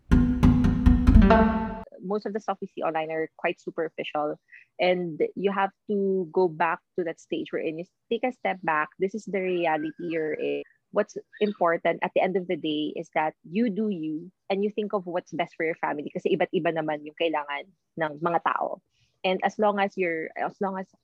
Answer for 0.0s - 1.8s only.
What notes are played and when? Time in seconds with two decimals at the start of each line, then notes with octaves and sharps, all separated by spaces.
0.11 B3
0.43 B3
0.64 B3
0.86 B3
1.07 B3
1.14 A3
1.21 G3
1.30 A3